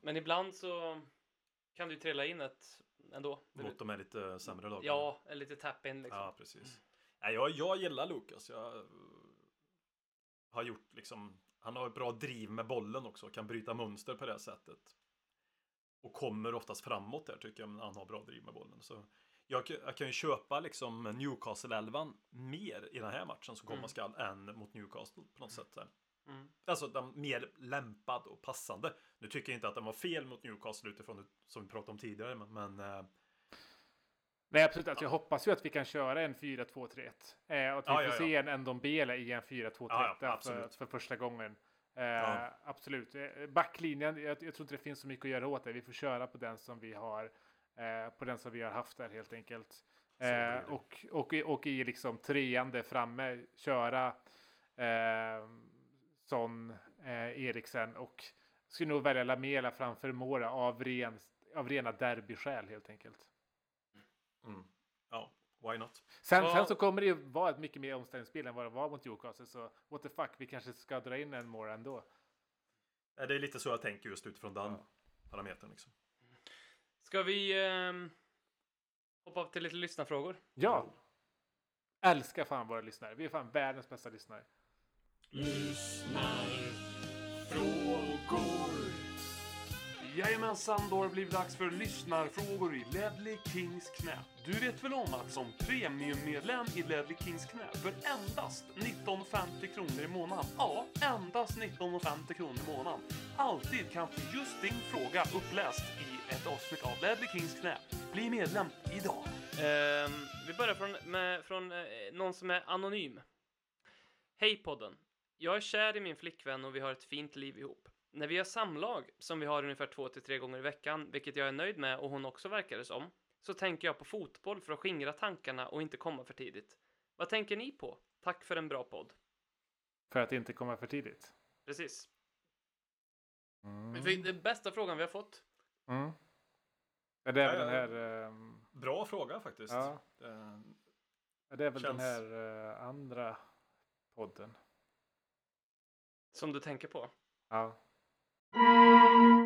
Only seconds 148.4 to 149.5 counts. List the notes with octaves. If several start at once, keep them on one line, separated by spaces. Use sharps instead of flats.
A#3 A#4 B5